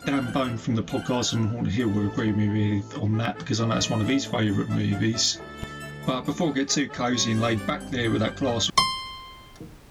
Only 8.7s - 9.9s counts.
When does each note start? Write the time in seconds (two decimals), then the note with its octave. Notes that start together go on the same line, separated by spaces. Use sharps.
8.78 C6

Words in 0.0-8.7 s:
Dan Bone from the podcast on Haunted Hill will agree with me on that because I know it's one of his favourite movies. But before we get too cosy and laid back there with that glass